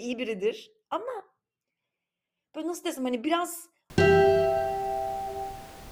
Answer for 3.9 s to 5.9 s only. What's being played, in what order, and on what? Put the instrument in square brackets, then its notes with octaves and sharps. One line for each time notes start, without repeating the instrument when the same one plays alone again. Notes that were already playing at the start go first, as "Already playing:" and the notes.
[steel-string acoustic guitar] G4 E5